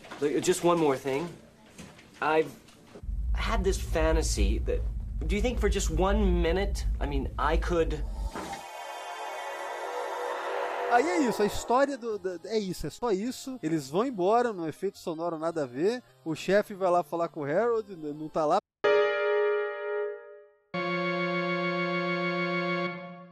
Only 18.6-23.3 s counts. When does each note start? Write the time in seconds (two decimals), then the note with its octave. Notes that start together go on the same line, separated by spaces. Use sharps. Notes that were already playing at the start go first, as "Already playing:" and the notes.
18.84 G#4 A#4 D5
20.74 F3 C#5